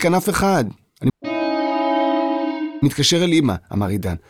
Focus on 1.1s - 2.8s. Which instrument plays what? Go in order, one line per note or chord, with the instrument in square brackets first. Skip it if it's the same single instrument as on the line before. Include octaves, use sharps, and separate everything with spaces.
[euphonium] C#4 [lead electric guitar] D#4 [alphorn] E4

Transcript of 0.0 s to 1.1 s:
כאן אף אחד. אני